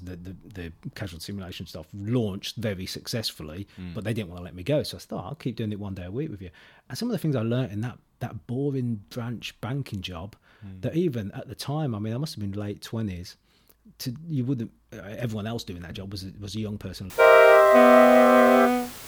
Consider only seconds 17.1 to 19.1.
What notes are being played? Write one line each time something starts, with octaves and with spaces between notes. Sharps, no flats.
G4 A#4 C5 D#5 E5
B3